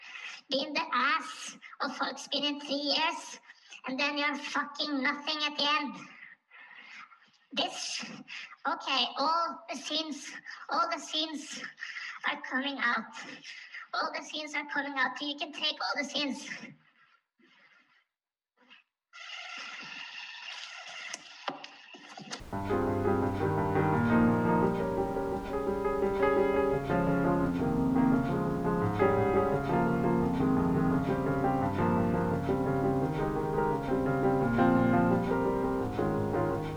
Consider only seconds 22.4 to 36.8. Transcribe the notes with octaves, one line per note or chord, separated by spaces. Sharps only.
G2
G3 C4 F4 G#4
G2
G3 C4 F4 G#4
G2
D#3 G3
G2
D#3 G3
A#2
F3 A#3 D#4
A#2
F3 A#3 D#4
G3
C#4 G4 A#4
G3
C#4 G4 A#4
G3
C#4 G#4
G3
C#4 G#4
G3
C#4 G#4
G3
C#4 G#4
C#3
F3 G#3 C#4 F4
C#3
F3 G#3 C#4 F4
F2
C3 D#3 A#3
F2
C3 D#3 A#3
C#3
F3 G#3
C#3
F3 G#3
G#2
G3 C#4 G#4
G#2
G3 C#4 G#4
C#3
F3 A#3 F4
C#3
F3 A#3 F4
F2
C3 D#3 G#3
F2
C3 D#3 G#3
C#3
G3 C4 G4
C#3
G3 C4 G4
G2
F3 A#3
G2
F3 A#3
C#3
G3 C4
C#3
G3 C4
D#3
G#3 D#4 G4 A#4
D#3
G#3 D#4 G4 A#4
C#3
G3 C4
C#3
G3 C4
A#2
F3 C4 F4
A#2
F3 C4 F4
G3
C4 G4 A#4
G3
C4 G4 A#4
G#2
D#3 G#3 C#4 F4
G#2
D#3 G#3 C#4 F4
D#3